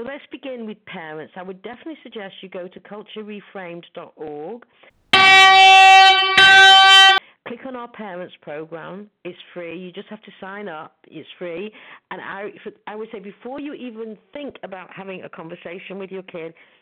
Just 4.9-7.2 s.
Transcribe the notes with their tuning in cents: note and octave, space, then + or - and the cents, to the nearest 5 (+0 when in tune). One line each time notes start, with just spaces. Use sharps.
G4 -40
G4 -25